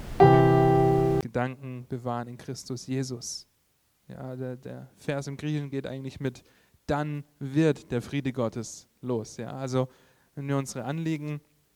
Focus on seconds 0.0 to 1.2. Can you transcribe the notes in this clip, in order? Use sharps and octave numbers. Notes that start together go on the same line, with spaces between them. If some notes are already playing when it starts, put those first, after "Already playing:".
C3 E3 G4